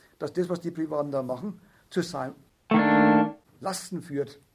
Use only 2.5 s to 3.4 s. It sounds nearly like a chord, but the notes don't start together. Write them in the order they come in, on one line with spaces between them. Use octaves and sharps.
A3 D#3 A#3 D4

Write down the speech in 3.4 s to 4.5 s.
Lasten führt,